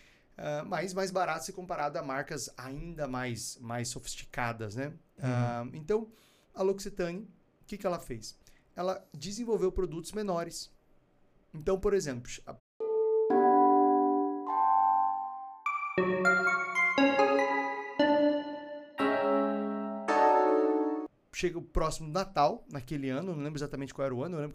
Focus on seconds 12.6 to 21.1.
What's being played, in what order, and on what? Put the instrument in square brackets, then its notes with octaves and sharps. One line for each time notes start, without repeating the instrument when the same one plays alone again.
[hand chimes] A4
B3 D4 G4 F#5 B5 G#6
G5 A5 C6
[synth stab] D6
F#3
F5
C#6
C6
C#4
G#4
B5
D4
[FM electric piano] G#3 C#4 E5 G5 A#5
D4 D#4 F#4 A4 C#5 D#5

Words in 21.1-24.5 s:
chega o próximo Natal, naquele ano, não lembro exatamente qual era o ano, eu lembro